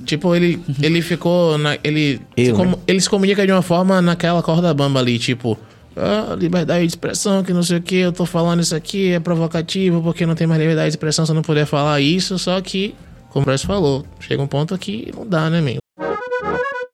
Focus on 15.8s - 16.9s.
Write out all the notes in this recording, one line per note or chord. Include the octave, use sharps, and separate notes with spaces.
D#2 D#3 F#3 D#4
G#4
B4
B4
D#2 D#3 F#3 G#4
B4
C#5
B4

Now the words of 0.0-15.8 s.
Tipo, ele, ele ficou. Na, ele, se Eu, comu- né? ele se comunica de uma forma naquela corda bamba ali, tipo. Ah, liberdade de expressão, que não sei o que, eu tô falando isso aqui, é provocativo, porque não tem mais liberdade de expressão se eu não puder falar isso, só que, como o Bryce falou, chega um ponto que não dá, né, man?